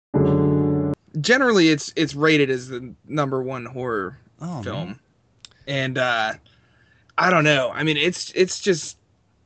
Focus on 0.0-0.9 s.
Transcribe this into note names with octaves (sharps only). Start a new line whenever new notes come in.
F#2 D3 G#3 D4 F#4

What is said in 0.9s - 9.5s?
Generally, it's it's rated as the number one horror Oh, film, man. and uh, I don't know. I mean, it's it's just